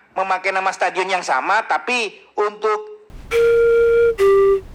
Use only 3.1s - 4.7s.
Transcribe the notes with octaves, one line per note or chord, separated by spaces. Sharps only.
A#4
G4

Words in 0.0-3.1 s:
memakai nama stadion yang sama tapi untuk